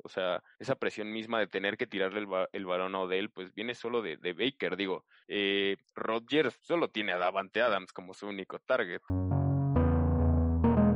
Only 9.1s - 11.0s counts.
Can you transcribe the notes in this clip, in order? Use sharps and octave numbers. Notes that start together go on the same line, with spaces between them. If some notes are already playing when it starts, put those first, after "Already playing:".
Already playing: F#2 C#4
C#3
E2 B3
E2
B2 A#3
G#3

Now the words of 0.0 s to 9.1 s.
O sea esa presión misma de tener que tirarle el, el balón a Odell pues viene solo de, de Baker. Digo eh, Rodgers solo tiene a Davante Adams como su único target.